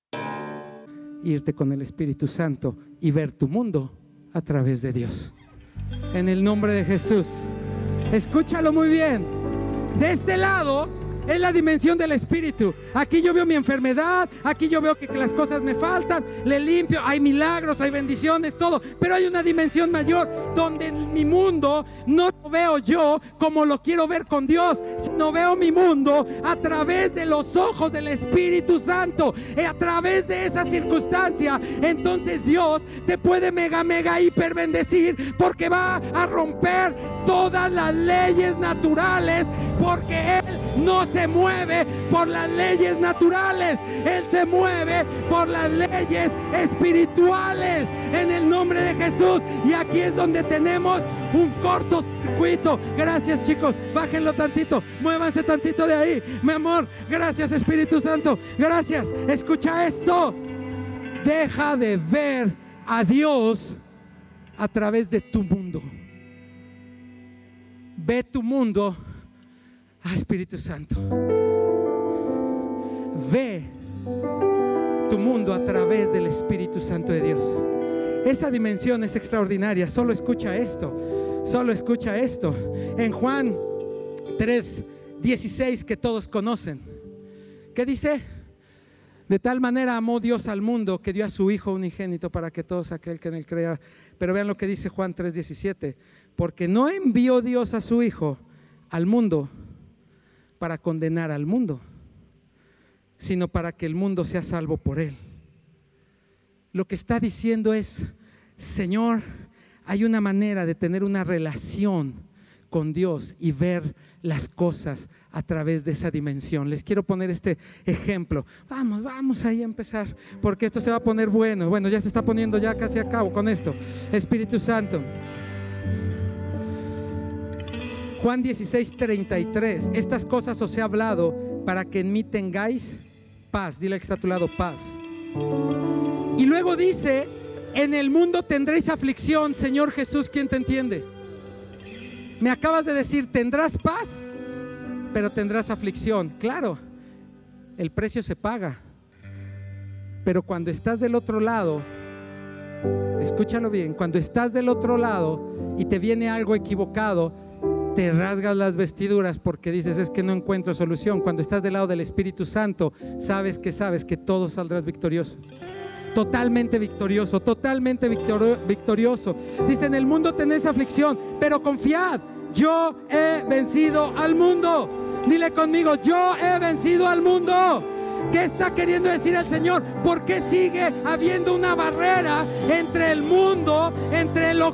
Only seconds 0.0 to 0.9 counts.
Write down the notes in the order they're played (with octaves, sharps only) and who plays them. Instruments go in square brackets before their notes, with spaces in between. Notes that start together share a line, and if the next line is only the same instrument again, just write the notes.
[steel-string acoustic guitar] D2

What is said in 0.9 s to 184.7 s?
irte con el Espíritu Santo y ver tu mundo a través de Dios. En el nombre de Jesús. Escúchalo muy bien. De este lado es la dimensión del espíritu. Aquí yo veo mi enfermedad, aquí yo veo que las cosas me faltan, le limpio, hay milagros, hay bendiciones, todo. Pero hay una dimensión mayor donde en mi mundo no lo veo yo como lo quiero ver con Dios, sino veo mi mundo a través de los ojos del Espíritu Santo, y a través de esa circunstancia. Entonces Dios te puede mega, mega, hiper bendecir porque va a romper todas las leyes naturales porque Él no se mueve por las leyes naturales, Él se mueve por las leyes espirituales en el nombre de Jesús. Y aquí es donde tenemos un cortocircuito. Gracias chicos, bájenlo tantito, muévanse tantito de ahí. Mi amor, gracias Espíritu Santo, gracias. Escucha esto. Deja de ver a Dios a través de tu mundo. Ve tu mundo Ah, Espíritu Santo, ve tu mundo a través del Espíritu Santo de Dios. Esa dimensión es extraordinaria. Solo escucha esto. Solo escucha esto. En Juan 3, 16 que todos conocen. ¿Qué dice? De tal manera amó Dios al mundo que dio a su Hijo unigénito para que todos aquel que en él crea. Pero vean lo que dice Juan 3, 17. Porque no envió Dios a su Hijo al mundo para condenar al mundo, sino para que el mundo sea salvo por él. Lo que está diciendo es, Señor, hay una manera de tener una relación con Dios y ver las cosas a través de esa dimensión. Les quiero poner este ejemplo. Vamos, vamos ahí a empezar, porque esto se va a poner bueno. Bueno, ya se está poniendo ya casi a cabo con esto. Espíritu Santo. Juan 16, 33. Estas cosas os he hablado para que en mí tengáis paz. Dile que está a tu lado, paz. Y luego dice, en el mundo tendréis aflicción, Señor Jesús, ¿quién te entiende? Me acabas de decir, tendrás paz, pero tendrás aflicción. Claro, el precio se paga. Pero cuando estás del otro lado, escúchalo bien, cuando estás del otro lado y te viene algo equivocado, te rasgas las vestiduras porque dices es que no encuentro solución. Cuando estás del lado del Espíritu Santo, sabes que sabes que todo saldrás victorioso. Totalmente victorioso, totalmente victorioso. Dice, en el mundo tenés aflicción, pero confiad, yo he vencido al mundo. Dile conmigo, yo he vencido al mundo. ¿Qué está queriendo decir el Señor? ¿Por qué sigue habiendo una barrera entre el mundo, entre